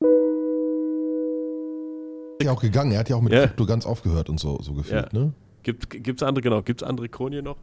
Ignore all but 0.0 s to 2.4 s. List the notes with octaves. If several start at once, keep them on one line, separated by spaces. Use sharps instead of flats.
D#4 B4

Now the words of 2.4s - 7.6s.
er ist ja auch gegangen. Er hat ja auch mit ja. Krypto ganz aufgehört und so, so gefühlt, ja. ne? Gibt es andere, genau, gibt es andere Kronien noch?